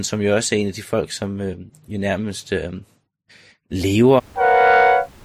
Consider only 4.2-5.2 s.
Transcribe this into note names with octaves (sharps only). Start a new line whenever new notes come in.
A#4 B4 C#5 F5 F#5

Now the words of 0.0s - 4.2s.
som jo også er en af de folk, som øh, jo nærmest øh, lever